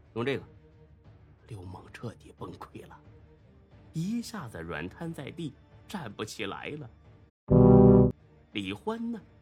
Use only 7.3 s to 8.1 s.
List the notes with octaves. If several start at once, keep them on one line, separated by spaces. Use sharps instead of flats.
C2 B2 D#3 E3 G3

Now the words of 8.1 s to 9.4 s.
李欢呢，